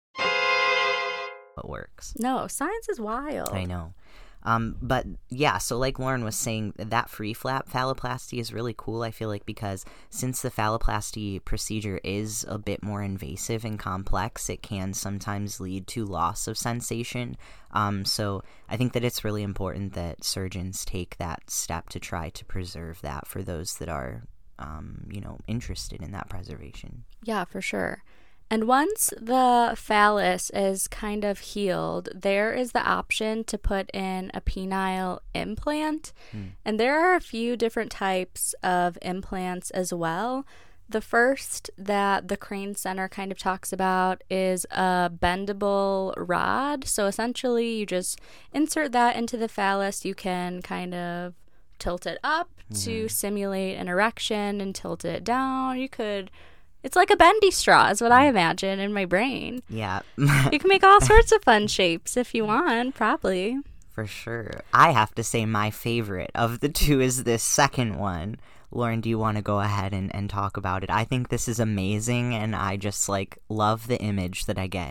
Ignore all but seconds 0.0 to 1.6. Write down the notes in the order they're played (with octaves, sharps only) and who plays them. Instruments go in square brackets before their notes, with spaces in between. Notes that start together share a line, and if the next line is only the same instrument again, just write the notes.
[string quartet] G#4 B4 C5 F5 C6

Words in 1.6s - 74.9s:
it works. No, science is wild. I know. Um, but yeah, so like Lauren was saying, that free flap phalloplasty is really cool. I feel like because since the phalloplasty procedure is a bit more invasive and complex, it can sometimes lead to loss of sensation. Um, so I think that it's really important that surgeons take that step to try to preserve that for those that are, um, you know, interested in that preservation. Yeah, for sure. And once the phallus is kind of healed, there is the option to put in a penile implant. Hmm. And there are a few different types of implants as well. The first that the Crane Center kind of talks about is a bendable rod. So essentially, you just insert that into the phallus. You can kind of tilt it up to mm-hmm. simulate an erection and tilt it down. You could it's like a bendy straw, is what I mm. imagine in my brain. Yeah. You can make all sorts of fun shapes if you want, probably. For sure. I have to say my favorite of the two is this second one. Lauren, do you want to go ahead and, and talk about it? I think this is amazing and I just like love the image that I get